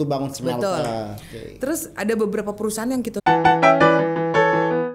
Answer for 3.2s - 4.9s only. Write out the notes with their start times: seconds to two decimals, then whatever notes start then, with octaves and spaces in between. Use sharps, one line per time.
3.26 E3 F#5 A5
3.44 E3 F#5 A5
3.62 C#4 E5 G5
3.80 E3 B4 D5
3.99 E3
4.16 E3
4.34 E3 A4 C#5
4.53 E3
4.71 B3